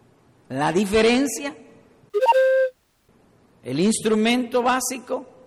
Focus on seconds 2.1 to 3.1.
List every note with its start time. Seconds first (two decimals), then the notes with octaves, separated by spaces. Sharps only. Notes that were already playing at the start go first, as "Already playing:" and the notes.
2.14 G#4
2.20 C5
2.27 A#5
2.33 C5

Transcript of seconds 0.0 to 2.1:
la diferencia,